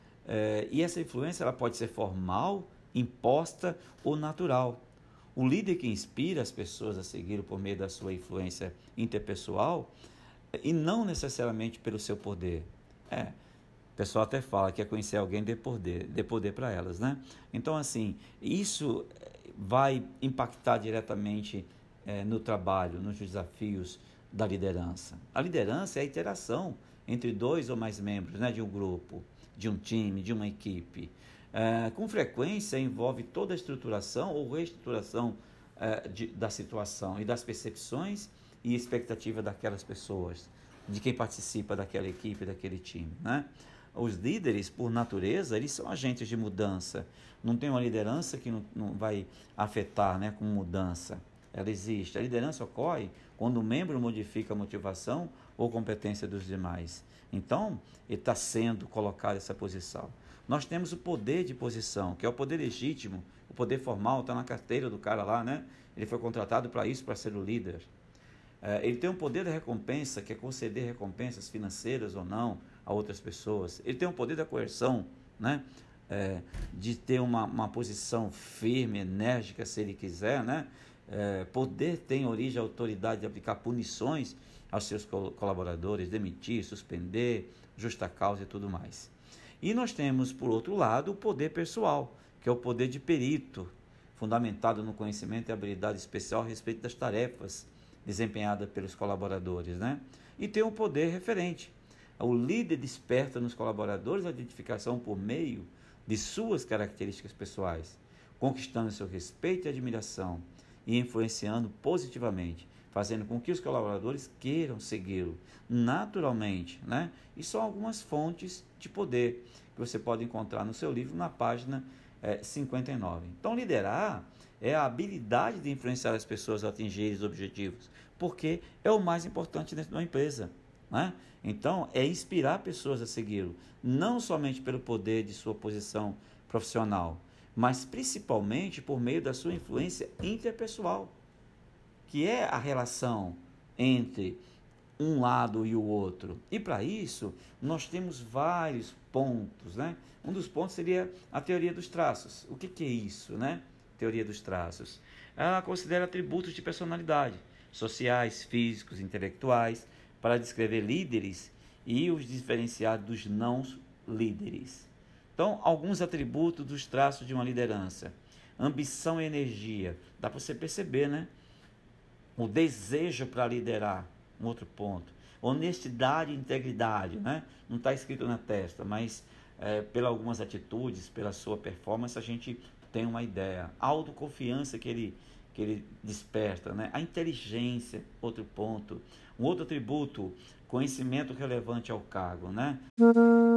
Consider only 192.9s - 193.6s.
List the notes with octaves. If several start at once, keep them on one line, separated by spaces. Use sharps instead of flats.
A#3
A#3